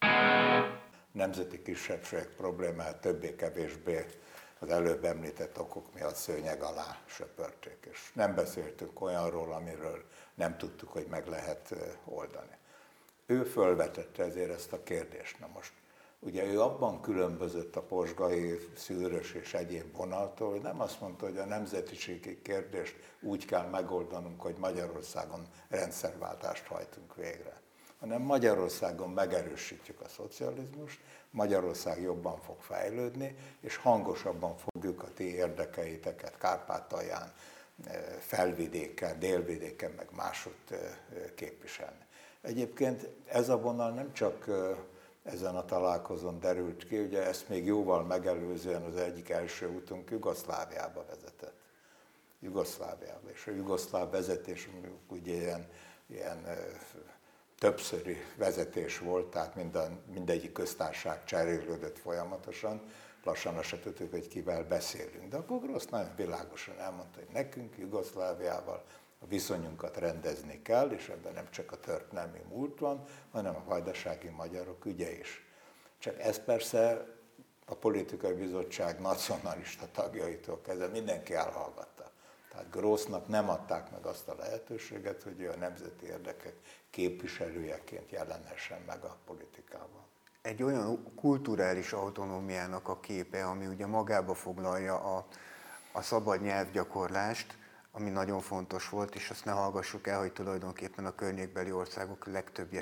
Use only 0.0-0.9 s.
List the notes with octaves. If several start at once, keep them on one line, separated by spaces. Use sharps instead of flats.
B2 G#3